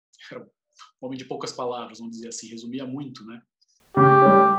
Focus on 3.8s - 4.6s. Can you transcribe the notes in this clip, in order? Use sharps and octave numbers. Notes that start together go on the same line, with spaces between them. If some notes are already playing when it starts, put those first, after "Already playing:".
C#3 G4
G3 C#4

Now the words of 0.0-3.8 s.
era homem de poucas palavras, vamos dizer assim, resumia muito, né?